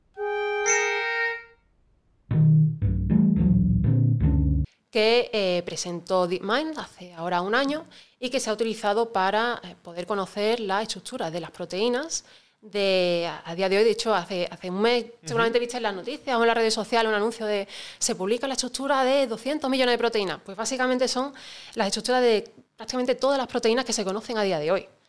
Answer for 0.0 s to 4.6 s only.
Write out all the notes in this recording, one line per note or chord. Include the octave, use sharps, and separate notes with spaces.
G#4 G5
A#4 C7 C#7 E7
B2 D#3
B1 G2
E3 G3 A3
D1 A#1 E3 F#3
A#2 D3 C4
C#2 F#2 D3 C#4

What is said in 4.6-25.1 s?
que eh, presentó DeepMind hace ahora un año y que se ha utilizado para eh, poder conocer las estructuras de las proteínas de, a, día de hoy, de hecho, hace, hace un mes, seguramente viste en las noticias o en las redes sociales un anuncio de se publica la estructura de 200 millones de proteínas. Pues básicamente son las estructuras de prácticamente todas las proteínas que se conocen a día de hoy.